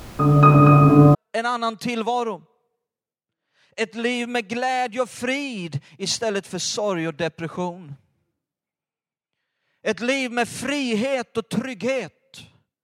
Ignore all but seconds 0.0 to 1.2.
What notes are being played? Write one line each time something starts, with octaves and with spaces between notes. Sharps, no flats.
D3 D#6
D3
D#6
D3
D#6
D3
D3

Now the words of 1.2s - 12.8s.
en annan tillvaro. Ett liv med glädje och frid istället för sorg och depression. Ett liv med frihet och trygghet